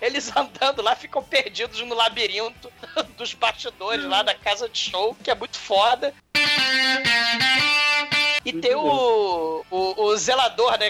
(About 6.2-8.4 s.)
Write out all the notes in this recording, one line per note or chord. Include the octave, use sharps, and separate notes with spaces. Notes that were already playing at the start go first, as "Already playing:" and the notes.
D4
D4
C4
A#3
C4
D4
D4